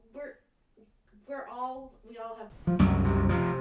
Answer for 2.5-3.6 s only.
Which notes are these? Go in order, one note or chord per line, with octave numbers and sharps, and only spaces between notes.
F3
C2 F#2 F#3
C3
C3 F3